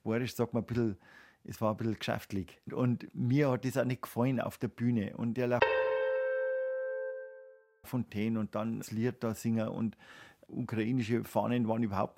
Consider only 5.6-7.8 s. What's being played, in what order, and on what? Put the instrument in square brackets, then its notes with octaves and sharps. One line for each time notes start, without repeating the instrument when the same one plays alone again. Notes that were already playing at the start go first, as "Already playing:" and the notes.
[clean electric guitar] A4 C5 A#5